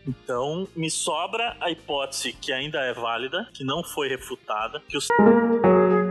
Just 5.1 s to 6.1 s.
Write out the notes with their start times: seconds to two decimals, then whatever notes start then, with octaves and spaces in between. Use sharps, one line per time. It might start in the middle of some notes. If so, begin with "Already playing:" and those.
Already playing: A#4
5.19 G#3
5.26 A#3
5.64 F#3 G#4
5.89 G#4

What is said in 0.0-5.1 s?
Então me sobra a hipótese que ainda é válida, que não foi refutada, que os